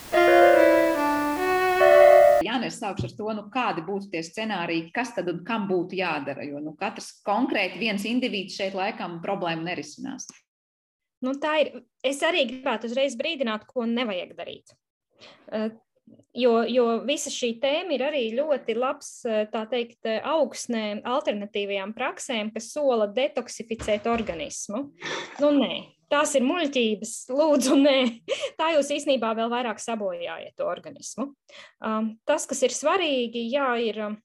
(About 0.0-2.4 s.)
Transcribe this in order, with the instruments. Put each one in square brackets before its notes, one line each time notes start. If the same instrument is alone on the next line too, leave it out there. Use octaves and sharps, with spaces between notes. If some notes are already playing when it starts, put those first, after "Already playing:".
[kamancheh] F4 [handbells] D#5 F5
[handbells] B4 C#5
C5 D5
[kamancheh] E4
D4
F#4
[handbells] D5 E5
D5 E5
D#5 F5
D#5 F5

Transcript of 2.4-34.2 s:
Jā, es sākšu ar to, nu, kādi būtu tie scenāriji, kas tad un kam būtu jādara. Jo nu, katrs konkrēti viens indivīds šeit laikam problēmu nerisinās. Nu, tā ir. Es arī gribētu uzreiz brīdināt, ko nevajag darīt. Jo, jo visa šī tēma ir arī ļoti labs, tā teikt, augsnē alternatīvajām praksēm, kas sola detoksificēt organismu. Nu, nē, tās ir muļķības, lūdzu, nē. Tā jūs īstenībā vēl vairāk sabojājat to organismu. Um, tas, kas ir svarīgi, jā, ir.